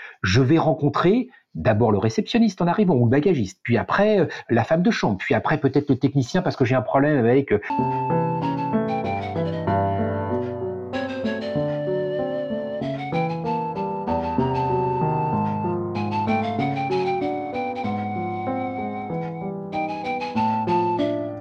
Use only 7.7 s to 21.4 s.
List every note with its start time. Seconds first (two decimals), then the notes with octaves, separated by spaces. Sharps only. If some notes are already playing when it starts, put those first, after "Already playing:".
Already playing: C#4 A5
7.78 C3
8.10 E3
8.41 C#4 A#5
8.56 A5
8.73 A3
8.88 G5
9.04 G2 G5
9.21 F#5
9.35 E3 E5
9.44 D5
9.51 D#5
9.67 G2 D5
9.99 A3
10.30 B2
10.61 F#3
10.93 C4 C#5
11.08 C5
11.24 A3 C#5
11.40 D5
11.55 D3
11.87 F#3
12.19 C4
12.50 A3
12.81 C#3 E5
12.97 F#5
13.12 E3 G5
13.29 G#5
13.44 A#3 A5
13.75 G3 A5
14.06 E2 A5
14.22 A5
14.38 C3 A#5
14.54 A5
14.70 F#3
15.01 D#3
15.33 G#2
15.64 F3
15.95 G#2 G#5
16.11 A5
16.27 A3 G5
16.42 F5
16.58 C#3 F#5
16.75 G5
16.90 F#3 G#5
17.05 G5
17.21 D4 F#5
17.53 B3 G5
17.75 G5
17.83 G#2 F#5
18.16 F3
18.47 C4
18.78 G#3
19.10 E3
19.41 G3
19.72 D#4 G5
19.88 G#5
20.04 B3 G5
20.19 G#5
20.35 A2 A5
20.67 F3 A5
20.98 D4 E5